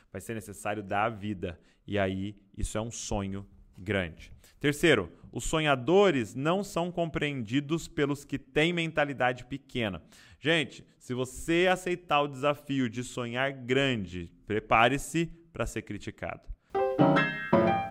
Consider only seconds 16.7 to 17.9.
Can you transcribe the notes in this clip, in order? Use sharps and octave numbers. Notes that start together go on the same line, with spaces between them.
G4 C5
D3 D#3 F#3 C#4 E4
E6 G6 G#6 A#6 C7 E7
F#1 A2 F3 C#5 B5
G5